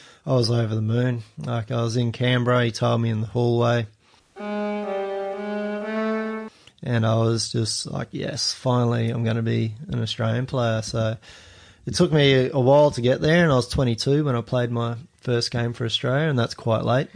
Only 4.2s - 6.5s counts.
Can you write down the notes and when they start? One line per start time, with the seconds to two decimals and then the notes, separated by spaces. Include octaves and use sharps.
4.37 G#3
4.87 G3
5.36 G#3
5.84 A3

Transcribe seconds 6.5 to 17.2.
and I was just like, "Yes, finally, I'm going to be an Australian player." So it took me a while to get there, and I was 22 when I played my first game for Australia, and that's quite late.